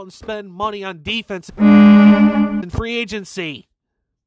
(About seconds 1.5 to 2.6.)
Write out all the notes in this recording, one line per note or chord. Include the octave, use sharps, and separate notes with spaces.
G#3 D4